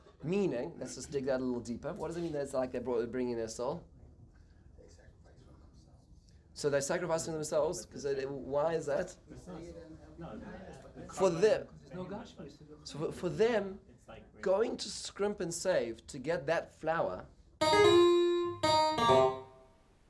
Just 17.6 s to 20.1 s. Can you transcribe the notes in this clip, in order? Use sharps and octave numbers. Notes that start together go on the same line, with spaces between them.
D#4
G#4
F4
D#4
A#3
C3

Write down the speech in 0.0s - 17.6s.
Meaning, let's just dig that a little deeper. What does it mean that it's like they're bringing their soul? So they're sacrificing themselves because why is that? For them, so for, them, going to scrimp and save to get that flour